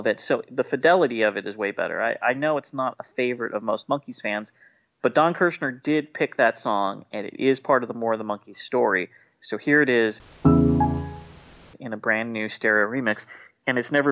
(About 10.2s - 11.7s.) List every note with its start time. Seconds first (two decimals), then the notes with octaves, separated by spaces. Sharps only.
10.45 E2 C#3 E3 E6
10.80 G#5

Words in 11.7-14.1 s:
in a brand new stereo remix, and it's never